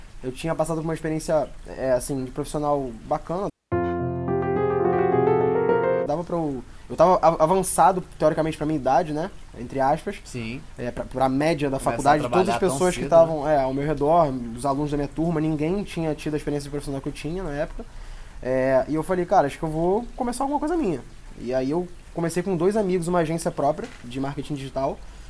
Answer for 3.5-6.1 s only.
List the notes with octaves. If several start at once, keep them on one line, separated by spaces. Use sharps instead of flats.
F2 F4
C3
F3 G4
G4
F3 G#4
G4
F4
F3 F#4
G4
F#4
C3 G#4
A4
C3 A4
A#4
F3 A#4
C5